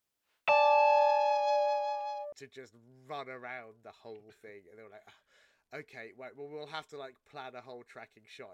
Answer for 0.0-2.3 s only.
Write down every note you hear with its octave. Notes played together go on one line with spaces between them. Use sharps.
D5 G#5 A5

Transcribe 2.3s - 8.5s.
to just run around the whole thing." And they were like, "Ah, "Okay, wait, well, we'll have to like plan a whole tracking shot,